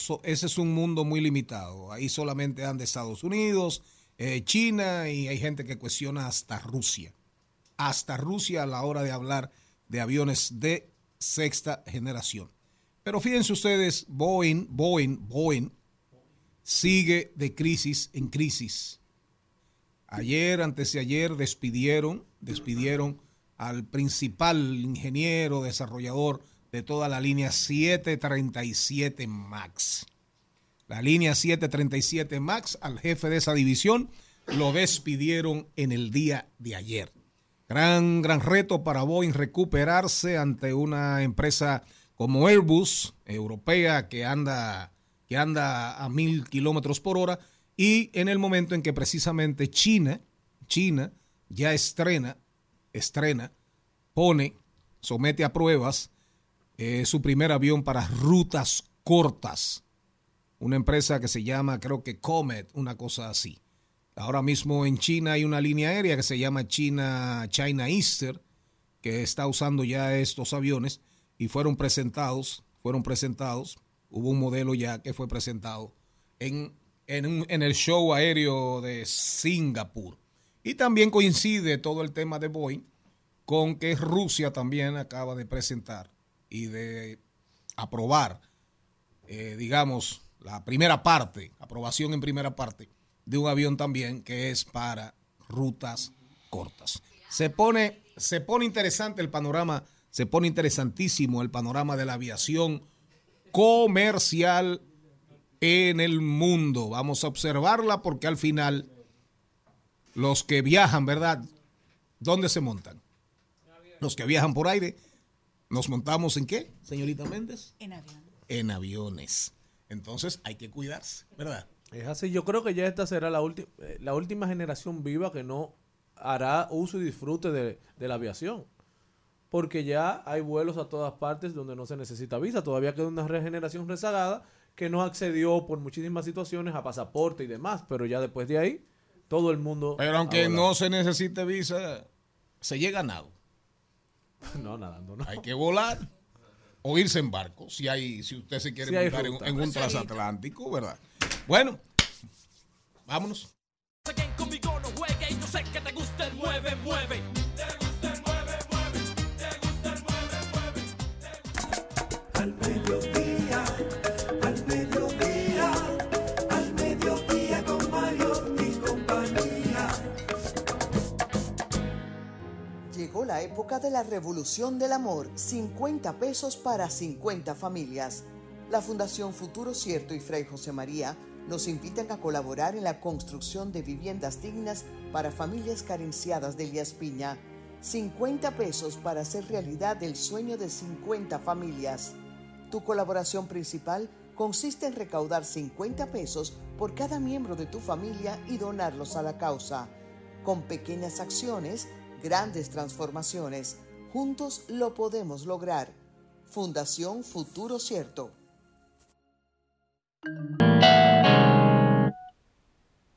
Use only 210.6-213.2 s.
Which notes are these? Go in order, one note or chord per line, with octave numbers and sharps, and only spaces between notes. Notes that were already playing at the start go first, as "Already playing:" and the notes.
Already playing: A2 E3 G3 A#3
E5 F#5
C2 C3 D#3 G#3 C#4